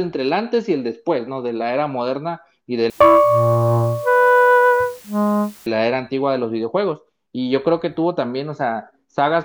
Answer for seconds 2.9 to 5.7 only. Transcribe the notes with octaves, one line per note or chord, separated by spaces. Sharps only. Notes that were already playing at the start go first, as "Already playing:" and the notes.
E4 D5 C#6
A#2
B4
G#3